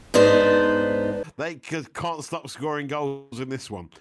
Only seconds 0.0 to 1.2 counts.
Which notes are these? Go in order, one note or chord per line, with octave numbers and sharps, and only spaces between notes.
G#2 B3 D4 D#4 C5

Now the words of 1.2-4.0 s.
They can't stop scoring goals in this one.